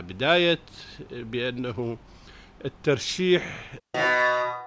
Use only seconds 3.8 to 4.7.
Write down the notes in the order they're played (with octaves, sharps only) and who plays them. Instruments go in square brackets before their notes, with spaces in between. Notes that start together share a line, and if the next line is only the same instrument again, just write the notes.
[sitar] B2